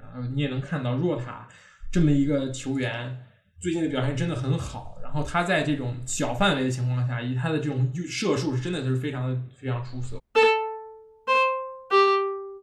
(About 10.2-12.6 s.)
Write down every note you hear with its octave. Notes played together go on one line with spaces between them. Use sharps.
A4
C5
G4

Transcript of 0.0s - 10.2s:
然后你也能看到若塔这么一个球员最近的表现真的很好。然后他在这种小范围的情况下，以他的这种射术是真的就是非常的非常出色。